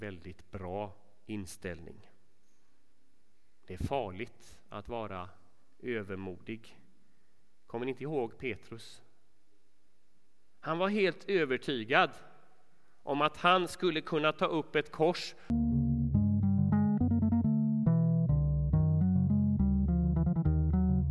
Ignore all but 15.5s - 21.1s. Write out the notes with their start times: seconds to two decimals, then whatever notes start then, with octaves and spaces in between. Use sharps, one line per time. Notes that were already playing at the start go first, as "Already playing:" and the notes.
Already playing: D2 A#3
15.72 C#3
16.14 G2 G#3
16.43 G3
16.58 D3
16.72 G#3
17.00 F#2 B3
17.11 A#3
17.22 A3
17.32 A#3
17.44 D3 A3
17.86 B2 E3
18.29 C2 D3
18.73 F#2 D#3
19.01 F#3
19.15 C#3
19.30 G#3
19.59 D2 G3
19.88 F3
20.03 D3
20.16 E3
20.26 F3
20.36 E3
20.45 D#2 D#3
20.73 F#3
20.89 C#3